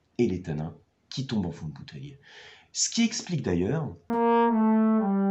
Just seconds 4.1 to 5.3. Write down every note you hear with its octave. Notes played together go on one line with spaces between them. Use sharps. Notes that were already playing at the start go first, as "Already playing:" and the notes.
Already playing: A#3
A3
G3